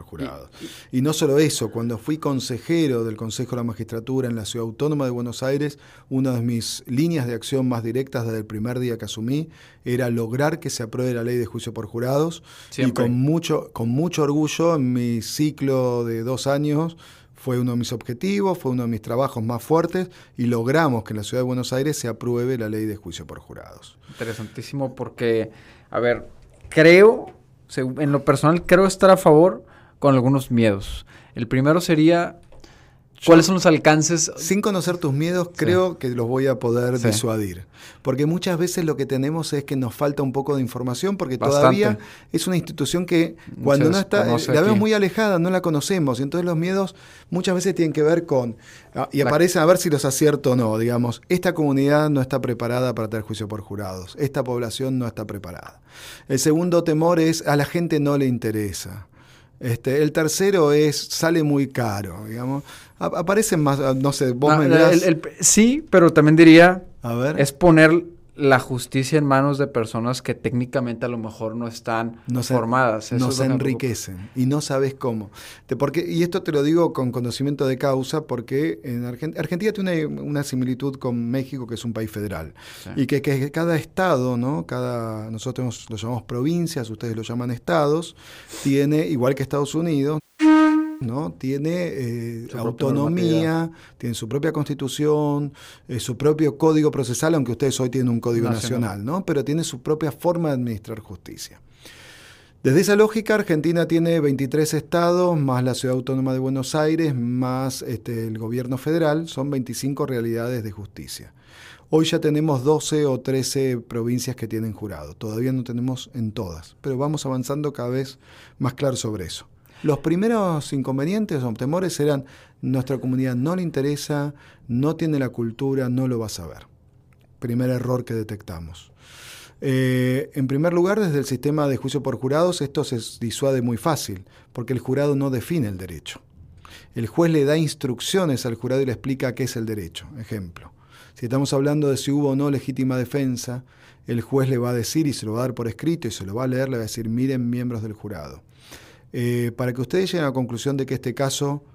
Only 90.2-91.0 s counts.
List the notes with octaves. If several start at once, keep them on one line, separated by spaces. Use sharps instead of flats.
D#4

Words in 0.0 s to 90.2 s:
jurado. Y, no solo eso, cuando fui consejero del Consejo de la Magistratura en la Ciudad Autónoma de Buenos Aires, una de mis líneas de acción más directas desde el primer día que asumí era lograr que se apruebe la ley de juicio por jurados. Y con mucho, con mucho orgullo en mi ciclo de dos años fue uno de mis objetivos, fue uno de mis trabajos más fuertes y logramos que en la ciudad de Buenos Aires se apruebe la ley de juicio por jurados. Interesantísimo porque, a ver, creo, en lo personal creo estar a favor con algunos miedos. El primero sería ¿Cuáles son los alcances? Sin conocer tus miedos, creo que los voy a poder disuadir. Porque muchas veces lo que tenemos es que nos falta un poco de información, porque todavía es una institución que cuando no está, la vemos muy alejada, no la conocemos. Y entonces los miedos muchas veces tienen que ver con. Ah, y aparecen a ver si los acierto o no. Digamos, esta comunidad no está preparada para tener juicio por jurados. Esta población no está preparada. El segundo temor es a la gente no le interesa. Este, el tercero es, sale muy caro, digamos. aparecen más, no sé, vos me Sí, pero también diría, a ver. es poner la justicia en manos de personas que técnicamente a lo mejor no están formadas. no se enriquecen y no sabes cómo. porque, y esto te lo digo con conocimiento de causa porque en Argentina tiene una, similitud con México, que es un país federal. Y que, cada estado, ¿no? Cada, nosotros lo llamamos provincias, ustedes lo llaman estados, tiene, igual que Estados Unidos,